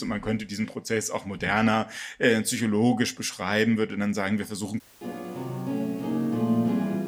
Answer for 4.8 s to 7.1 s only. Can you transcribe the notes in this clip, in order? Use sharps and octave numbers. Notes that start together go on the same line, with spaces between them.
F#3 B3 D4 F4 G#4
C3 D#3 F#3
F#3 A3 C#4
C#3 F#3 A#3 D#4 G#4
A#2 F3 A3
E3 G3 C4 F4 G#4